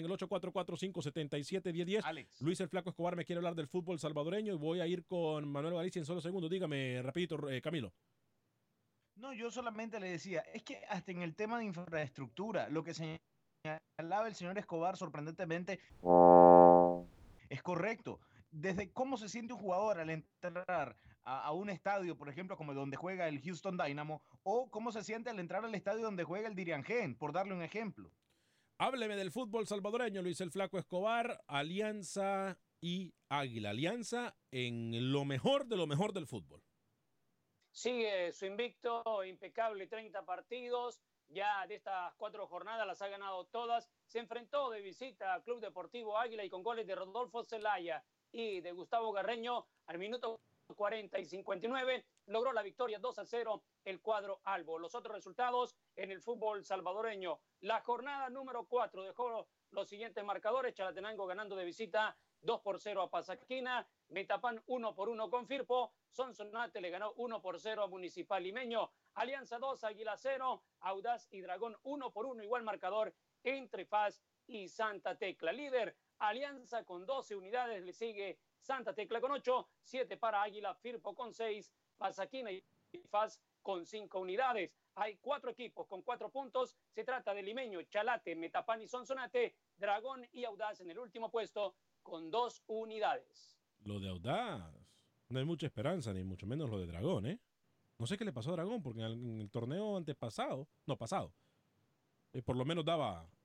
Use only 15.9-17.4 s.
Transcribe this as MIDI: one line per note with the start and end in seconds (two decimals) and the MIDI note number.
16.05 17.01 41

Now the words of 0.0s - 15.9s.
en el 844-577-1010. Luis el Flaco Escobar me quiere hablar del fútbol salvadoreño y voy a ir con Manuel Galicia en solo segundos. Dígame, rapidito, eh, Camilo. No, yo solamente le decía, es que hasta en el tema de infraestructura, lo que señalaba el señor Escobar sorprendentemente